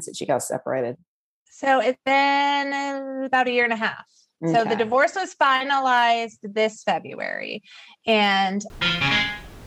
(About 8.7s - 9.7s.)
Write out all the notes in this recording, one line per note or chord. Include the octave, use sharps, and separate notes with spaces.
F3
C#3
G#3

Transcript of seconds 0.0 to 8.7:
since you got separated? So it's been about a year and a half. Okay. So the divorce was finalized this February and